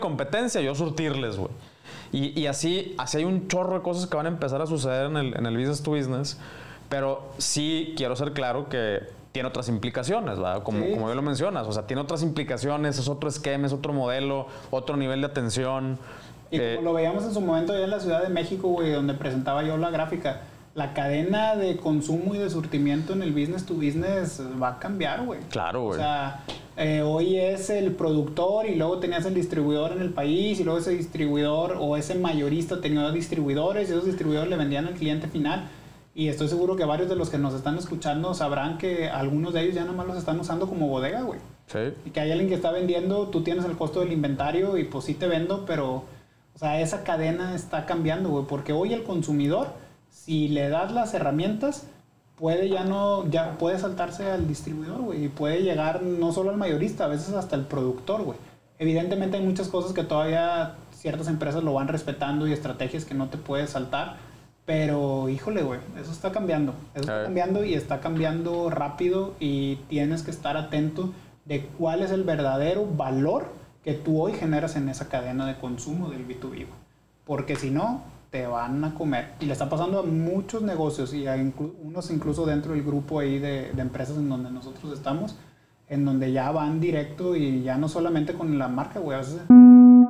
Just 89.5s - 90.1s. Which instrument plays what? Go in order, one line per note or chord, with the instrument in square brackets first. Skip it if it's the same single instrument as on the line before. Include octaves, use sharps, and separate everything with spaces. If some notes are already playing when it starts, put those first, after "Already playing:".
Already playing: [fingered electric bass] B3